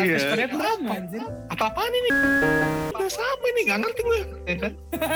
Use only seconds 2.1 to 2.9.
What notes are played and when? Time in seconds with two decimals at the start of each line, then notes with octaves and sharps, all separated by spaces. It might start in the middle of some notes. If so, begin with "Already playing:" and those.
Already playing: C#4 G#6
2.23 C#4
2.42 D#3
2.61 D#3